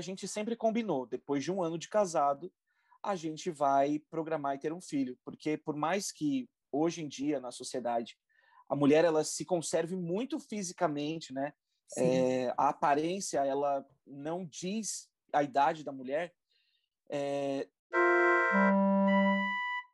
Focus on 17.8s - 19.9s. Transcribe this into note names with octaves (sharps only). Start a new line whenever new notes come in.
F4 A#4 C5 E5
G3
B5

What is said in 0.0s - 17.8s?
gente sempre combinou, depois de um ano de casado, a gente vai programar e ter um filho, porque por mais que hoje em dia na sociedade a mulher ela se conserve muito fisicamente, né? É, a aparência ela não diz a idade da mulher. É,